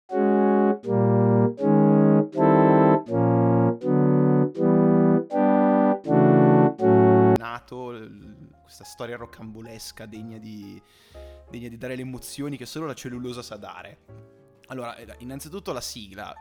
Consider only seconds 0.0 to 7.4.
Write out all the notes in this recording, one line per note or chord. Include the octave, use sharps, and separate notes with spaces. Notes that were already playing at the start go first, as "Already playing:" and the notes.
G#3 C#4 F#4
A#2 G3 A#3
D#3 G#3 C#4
D#3 G3 C4 E4 A4
A#2 F3 A#3 C#4
D3 F#3 B3
E3 G3 B3
G3 B3 D4 G4
C#3 E3 A3 D4 F#4
A2 F#3 A3 C#4 F#4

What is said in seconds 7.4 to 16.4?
nato, l- questa storia rocambolesca degna di, degna di dare le emozioni che solo la cellulosa sa dare. Allora, eh, innanzitutto la sigla,